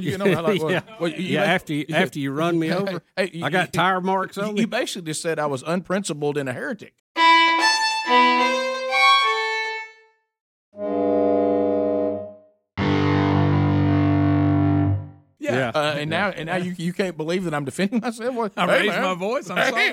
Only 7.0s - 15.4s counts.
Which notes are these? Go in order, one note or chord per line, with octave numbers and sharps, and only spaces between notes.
E4
A5
B3 E4
C5
G5 C#6
A4
G2 G#3
G2 D3